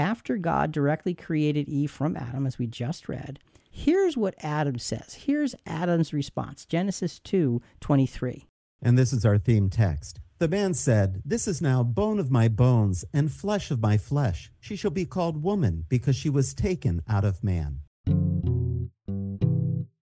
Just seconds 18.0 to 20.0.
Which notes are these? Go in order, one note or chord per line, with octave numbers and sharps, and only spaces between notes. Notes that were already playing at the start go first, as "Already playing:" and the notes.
F#2 D3 F3
F2 B2
G2
G#2 C3 E3